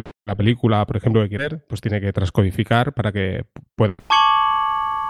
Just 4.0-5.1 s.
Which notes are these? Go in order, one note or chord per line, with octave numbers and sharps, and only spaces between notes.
A5 C#6 D6 G#6 C#7 F#7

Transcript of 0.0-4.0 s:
la película, por ejemplo, que quiere pues tiene que transcodificar para que pueda